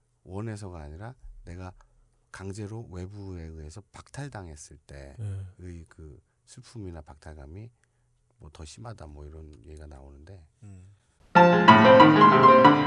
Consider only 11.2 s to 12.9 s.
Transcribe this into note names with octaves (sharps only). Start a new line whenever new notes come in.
F3 A5
G#3
A2 B5
C4
D#3 B5
G#3
C6
C3
C6
C4
D3 B5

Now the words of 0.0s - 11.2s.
원해서가 아니라 내가 강제로 외부에 의해서 박탈당했을 때의 네. 그 슬픔이나 박탈감이 뭐 더 심하다 뭐 이런 얘기가 나오는데 음.